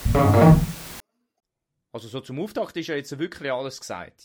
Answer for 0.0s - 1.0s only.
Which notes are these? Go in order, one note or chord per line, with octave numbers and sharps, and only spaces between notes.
A#2
C#3
G#2
A#2
D#3
F3